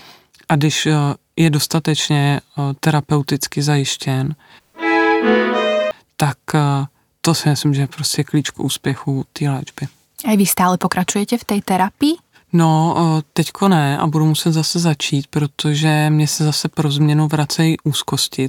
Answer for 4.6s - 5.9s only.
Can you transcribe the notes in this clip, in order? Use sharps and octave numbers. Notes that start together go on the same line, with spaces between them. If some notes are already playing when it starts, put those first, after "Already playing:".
E4 A4 G#5
A3 B3 F4 F#4
C5 D#5